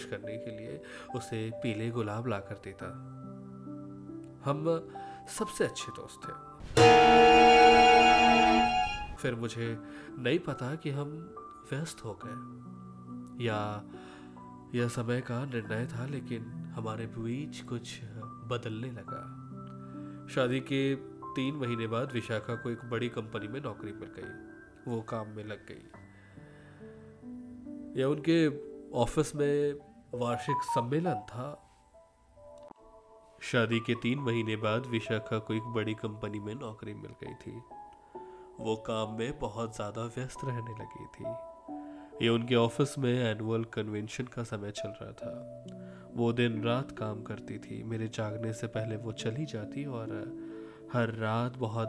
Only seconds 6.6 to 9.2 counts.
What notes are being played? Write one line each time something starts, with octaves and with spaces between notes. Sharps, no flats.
D#3 A#3 E4 A4 F#5 G#5 F6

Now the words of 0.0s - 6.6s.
करने के लिए उसे पीले गुलाब ला कर देता हम सबसे अच्छे दोस्त थे